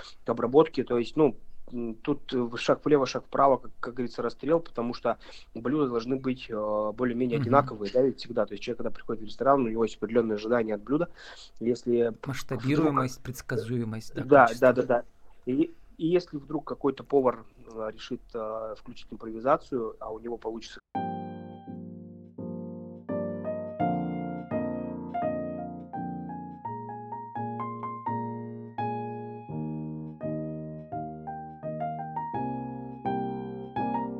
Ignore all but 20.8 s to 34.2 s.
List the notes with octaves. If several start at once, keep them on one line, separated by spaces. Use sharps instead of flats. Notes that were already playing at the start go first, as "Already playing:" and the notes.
G2 F3 A#3 G5
G2 F3 A#3
G2 F3 A#3
G2 F3 A#3 D5
D#5
F2 D3 F3 A#3 F5
F2 D3 F3 A#3 D#5
F5
F2 D3 F3 A#3 D#5
F5
F2 D3 F3 A#3 G5
G#5
A#2 G#3 A#5
G#5
A#5
A#2 G#3 G#5
C6
C6
A#2 G#3 A#5
A#2 G#3 G#5
D#2 D#3 A#3
D#2 D#3 A#3 D#5
D#2 D#3 A#3 F5
G5
D#2 D#3 A#3 D#5
F5
G5
A#5
C2 C3 G3 A#3 G#5
C2 C3 G3 A#3 G5
C2 C3 G3 A#3 G#5
A#5